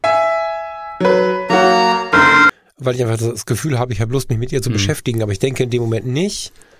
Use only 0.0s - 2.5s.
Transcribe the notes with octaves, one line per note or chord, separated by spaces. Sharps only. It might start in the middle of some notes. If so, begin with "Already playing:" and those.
E5 G#5
F#3 B4
F#3 A#3 F#4 A#5
F#1 D3 A#4 C5